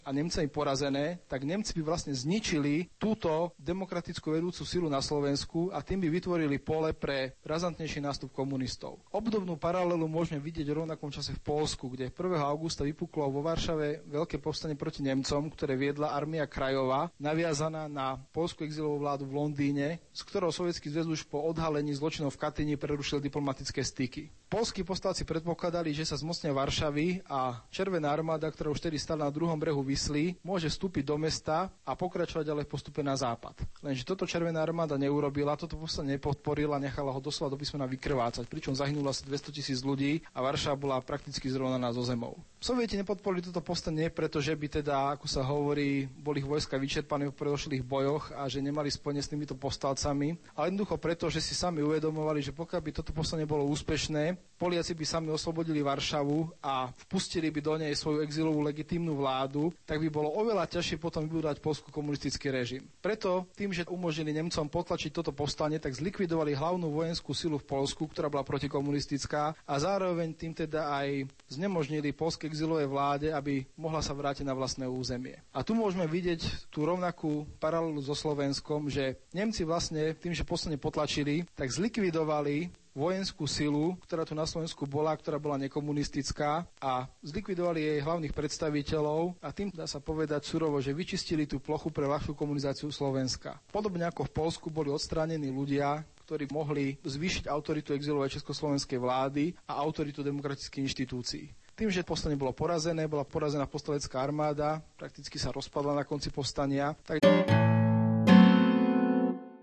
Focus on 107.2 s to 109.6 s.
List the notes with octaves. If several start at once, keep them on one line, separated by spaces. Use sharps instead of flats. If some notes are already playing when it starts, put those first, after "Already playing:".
F3 G3 D4 C#5
A2 E3
F#3 A3 B3 C4 C5